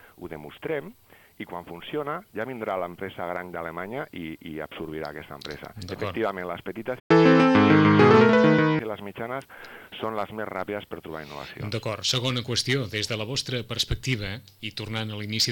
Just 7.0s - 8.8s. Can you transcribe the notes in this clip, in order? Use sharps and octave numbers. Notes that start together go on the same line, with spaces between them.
E3 A4
C4
C4
G#2
D#3
G#2
B2 G#4
A4
A3
A#4
A3 B4
D#3
D#3